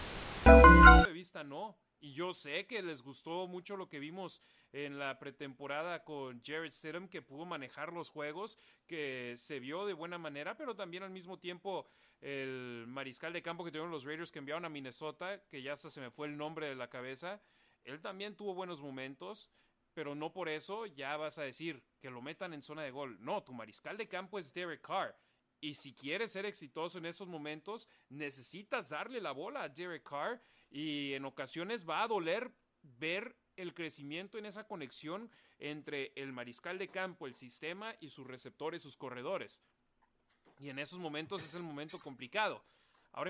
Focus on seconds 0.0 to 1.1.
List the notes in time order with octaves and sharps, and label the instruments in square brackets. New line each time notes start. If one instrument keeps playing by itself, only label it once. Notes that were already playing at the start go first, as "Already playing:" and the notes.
[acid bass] C2 [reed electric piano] A#3 C#4 [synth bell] B4 [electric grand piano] E5 G5
[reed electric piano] F3 D4 E4 [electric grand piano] C6 [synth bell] F#6
[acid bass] A#1 [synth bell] F#5 F6 F#6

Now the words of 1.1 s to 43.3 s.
de vista no. Y yo sé que les gustó mucho lo que vimos en la pretemporada con Jared Stidham, que pudo manejar los juegos, que se vio de buena manera, pero también al mismo tiempo el mariscal de campo que tuvieron los Raiders que enviaron a Minnesota, que ya hasta se me fue el nombre de la cabeza, él también tuvo buenos momentos, pero no por eso ya vas a decir que lo metan en zona de gol. No, tu mariscal de campo es Derek Carr. Y si quieres ser exitoso en esos momentos, necesitas darle la bola a Derek Carr Y en ocasiones va a doler ver el crecimiento en esa conexión entre el mariscal de campo, el sistema y sus receptores, sus corredores. Y en esos momentos es el momento complicado. Ahora